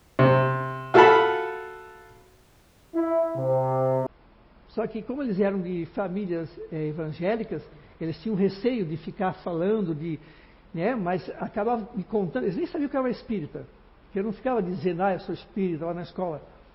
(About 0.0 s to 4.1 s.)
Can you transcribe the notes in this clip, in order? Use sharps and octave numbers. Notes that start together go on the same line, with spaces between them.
C3
F4 F#4 A4 F5 A5 B5
E4
C3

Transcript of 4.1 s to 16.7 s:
Só que como eles eram de famílias é, evangélicas, eles tinham receio de ficar falando, de, né, mas acabavam me contando, eles nem sabiam que eu era espírita. Eu não ficava dizendo, ah, eu sou espírita lá na escola.